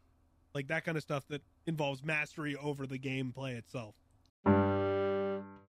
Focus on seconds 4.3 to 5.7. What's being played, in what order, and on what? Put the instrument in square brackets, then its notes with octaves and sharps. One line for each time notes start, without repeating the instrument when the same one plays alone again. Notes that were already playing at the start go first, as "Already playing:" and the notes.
[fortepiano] G2 [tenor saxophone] G3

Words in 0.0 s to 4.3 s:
like that kind of stuff that involves mastery over the gameplay itself.